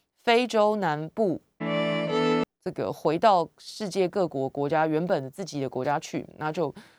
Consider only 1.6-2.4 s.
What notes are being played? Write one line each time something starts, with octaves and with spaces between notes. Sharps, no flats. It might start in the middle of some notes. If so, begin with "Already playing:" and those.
Already playing: E3 A3 D4
D5
E3 B3 D4 A4